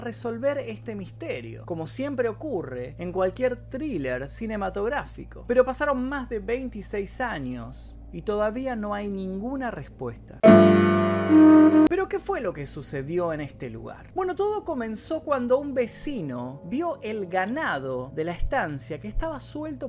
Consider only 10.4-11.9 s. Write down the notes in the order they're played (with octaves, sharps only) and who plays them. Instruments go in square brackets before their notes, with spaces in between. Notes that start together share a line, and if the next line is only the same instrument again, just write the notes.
[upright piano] G2 F3 A3
[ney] D#4
D#4